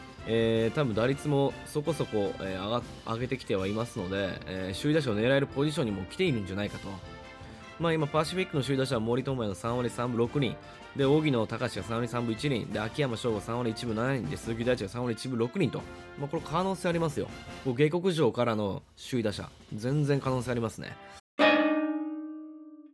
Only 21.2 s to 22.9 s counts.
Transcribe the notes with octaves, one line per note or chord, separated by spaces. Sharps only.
D4 D#4 D#5 G#5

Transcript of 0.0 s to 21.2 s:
えー、多分打率もそこそこ、えー、上が上げてきてはいますので、えー、首位打者を狙えるポジションにも来ているんじゃないかと。まあ今、パシフィックの首位打者は森友哉の3割3分6人、で、荻野隆が3割3分1人、で、秋山翔吾3割1分7人、で、鈴木大地が3割1分6人と、まあこれ可能性ありますよ。こう下克上からの首位打者、全然可能性ありますね。